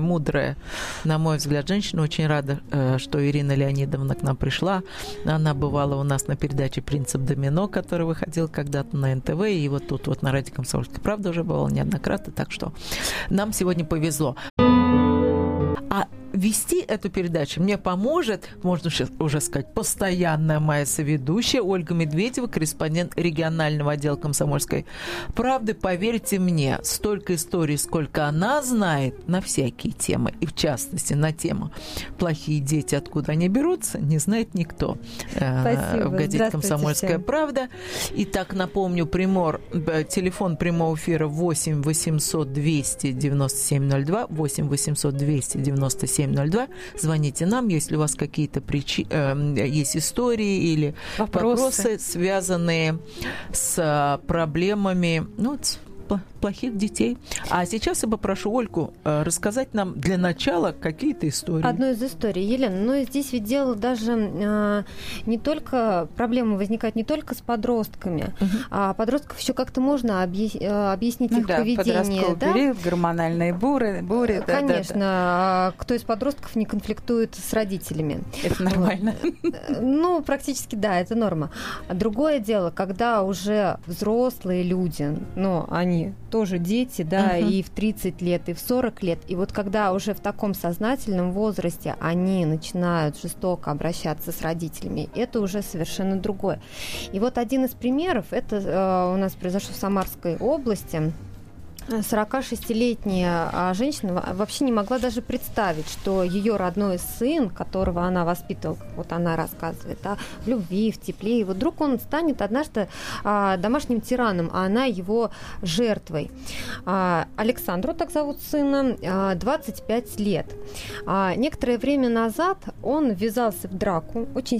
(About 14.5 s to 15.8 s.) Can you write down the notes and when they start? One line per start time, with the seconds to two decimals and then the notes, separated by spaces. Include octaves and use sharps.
14.59 F2 B3
14.92 D3
15.27 F2
15.60 D3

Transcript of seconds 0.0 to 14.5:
мудрая, на мой взгляд, женщина. Очень рада, э, что Ирина Леонидовна к нам пришла. Она бывала у нас на передаче «Принцип домино», который выходил когда-то на НТВ, и вот тут вот на радио «Комсомольская правда» уже бывала неоднократно, так что нам сегодня повезло.